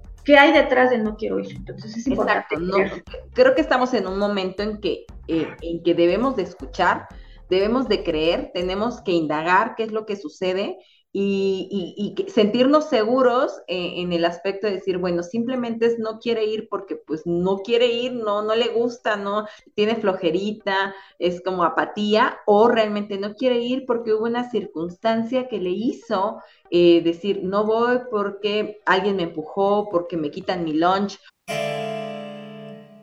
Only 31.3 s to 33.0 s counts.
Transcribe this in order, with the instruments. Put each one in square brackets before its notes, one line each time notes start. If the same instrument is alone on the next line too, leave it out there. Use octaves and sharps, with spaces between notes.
[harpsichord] D3 G#3 E4 F5 D6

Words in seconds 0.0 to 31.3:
qué hay detrás de no quiero ir. Entonces es importante. Exacto, creo que estamos en un momento en que, eh, en que debemos de escuchar, debemos de creer, tenemos que indagar qué es lo que sucede y, sentirnos seguros eh, en el aspecto de decir, bueno, simplemente es no quiere ir porque pues no quiere ir, no, no le gusta, no tiene flojerita, es como apatía, o realmente no quiere ir porque hubo una circunstancia que le hizo eh, decir, no voy porque alguien me empujó, porque me quitan mi lunch,